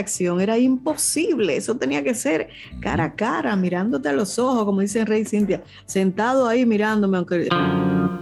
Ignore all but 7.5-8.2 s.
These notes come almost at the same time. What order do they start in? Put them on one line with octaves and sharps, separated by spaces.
F3 D3 F#2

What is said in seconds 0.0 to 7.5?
acción era imposible, eso tenía que ser cara a cara, mirándote a los ojos, como dice Rey Cintia, sentado ahí mirándome, aunque